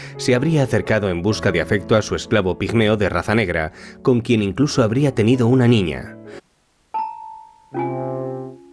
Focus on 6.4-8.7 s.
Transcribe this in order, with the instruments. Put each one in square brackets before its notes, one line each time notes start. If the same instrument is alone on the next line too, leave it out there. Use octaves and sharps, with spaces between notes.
[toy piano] A5 A#5
[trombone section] C3 [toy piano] C#4 F4 G#5